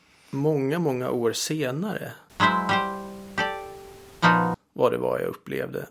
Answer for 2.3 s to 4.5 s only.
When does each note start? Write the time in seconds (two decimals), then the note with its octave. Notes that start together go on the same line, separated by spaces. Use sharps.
2.40 F#3 G#3 E4 C5 E5
2.69 G3 G4 C5
3.38 G4 A4 D5
4.22 A#2 F3 B3 D#4 F4 F#4